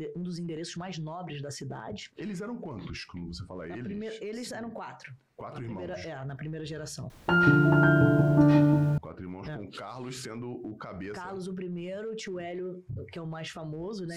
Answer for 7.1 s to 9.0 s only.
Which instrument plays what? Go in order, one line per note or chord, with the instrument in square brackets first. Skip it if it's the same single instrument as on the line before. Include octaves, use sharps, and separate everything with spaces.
[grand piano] F3 F6
D3
E4
F6
E4 G6
D3
D3
D4
D4
D4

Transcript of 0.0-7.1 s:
um dos endereços mais nobres da cidade. Eles eram quantos, como você fala? Eles? Primeira, eles eram quatro. Quatro na irmãos. Primeira, é, na primeira geração.